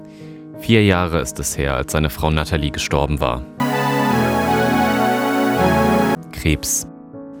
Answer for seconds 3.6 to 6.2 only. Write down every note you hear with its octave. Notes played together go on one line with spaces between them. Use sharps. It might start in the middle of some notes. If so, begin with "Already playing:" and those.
Already playing: C#3 G#3 B3 B5
A5
E2 B2 A3 C#4 G#5
F#5
B2 A3 C#4 F#5
E2 C#3 F#3 A3 C#4 G#5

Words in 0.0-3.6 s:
Vier Jahre ist es her, als seine Frau Natalie gestorben war.